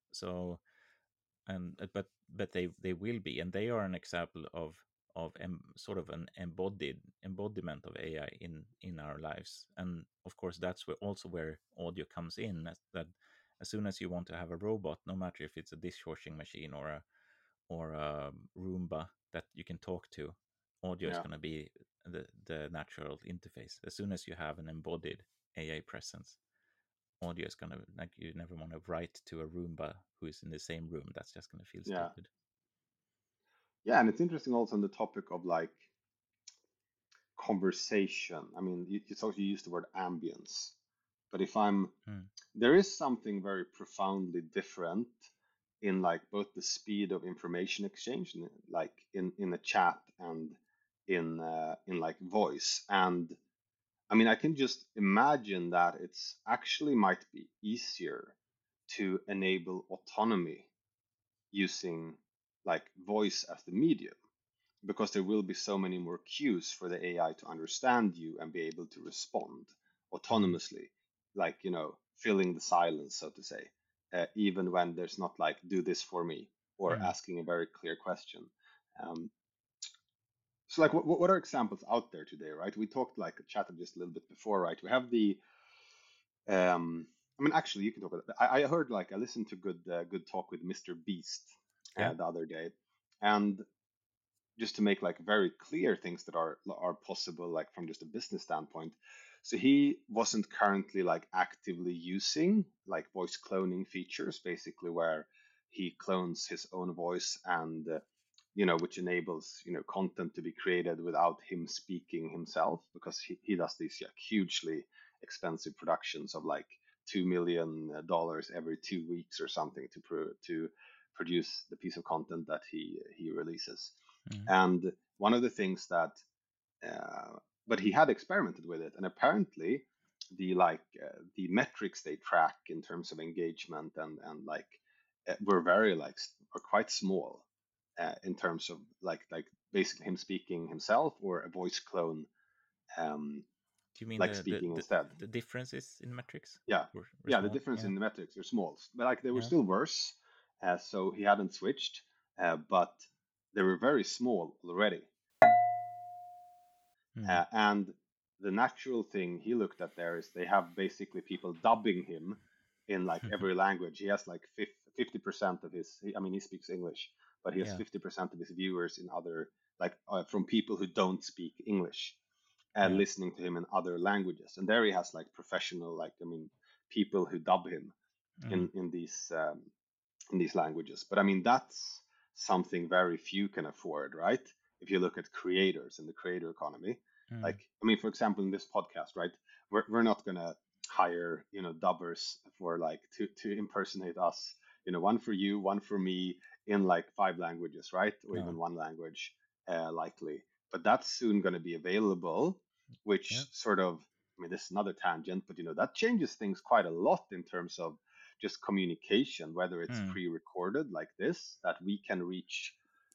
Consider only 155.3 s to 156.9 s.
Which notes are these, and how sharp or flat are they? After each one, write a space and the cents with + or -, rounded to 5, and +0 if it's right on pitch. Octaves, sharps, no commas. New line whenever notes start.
F5 +35